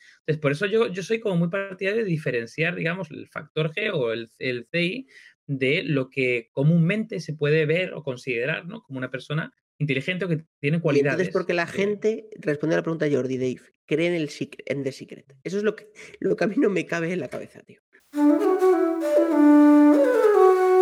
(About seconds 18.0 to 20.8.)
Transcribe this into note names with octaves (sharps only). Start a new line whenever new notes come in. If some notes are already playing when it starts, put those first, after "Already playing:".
D4
E4
G#4
F#4
F#4
E4
D5
E4
D4
C#5
B4
A4
G#4
F#4